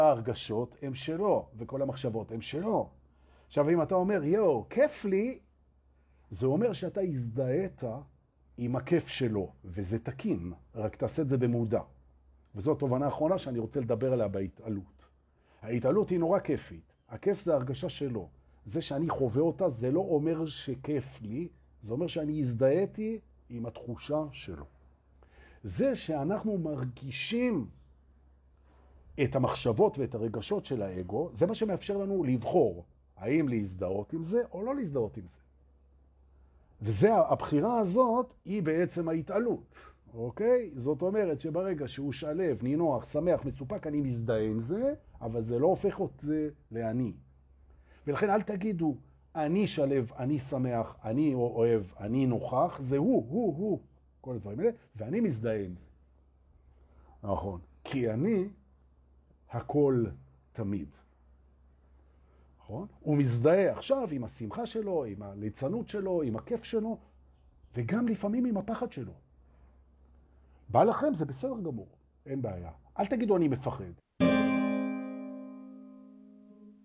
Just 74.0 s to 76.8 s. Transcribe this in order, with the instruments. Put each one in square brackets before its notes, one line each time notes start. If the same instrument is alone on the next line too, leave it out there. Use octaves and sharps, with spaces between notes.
[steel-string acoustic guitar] G#3 D5 [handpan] C4 C5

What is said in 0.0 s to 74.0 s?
ההרגשות הן שלו, וכל המחשבות הן שלו. עכשיו, אם אתה אומר, יואו, כיף לי, זה אומר שאתה הזדהית עם הכיף שלו, וזה תקין, רק תעשה את זה במודע. וזו התובנה האחרונה שאני רוצה לדבר עליה בהתעלות. ההתעלות היא נורא כיפית. הכיף זה הרגשה שלו. זה שאני חווה אותה, זה לא אומר שכיף לי, זה אומר שאני הזדהיתי עם התחושה שלו. זה שאנחנו מרגישים את המחשבות ואת הרגשות של האגו, זה מה שמאפשר לנו לבחור האם להזדהות עם זה או לא להזדהות עם זה. וזה, הבחירה הזאת היא בעצם ההתעלות, אוקיי? זאת אומרת שברגע שהוא שלב, נינוח, שמח, מסופק, אני מזדהה עם זה, אבל זה לא הופך אותי לאני. ולכן אל תגידו, אני שלב, אני שמח, אני אוהב, אני נוכח, זה הוא, הוא, הוא, כל הדברים האלה, ואני מזדהה עם זה. נכון. כי אני הכל תמיד. נכון? הוא מזדהה עכשיו עם השמחה שלו, עם הליצנות שלו, עם הכיף שלו, וגם לפעמים עם הפחד שלו. בא לכם, זה בסדר גמור, אין בעיה. אל תגידו אני מפחד,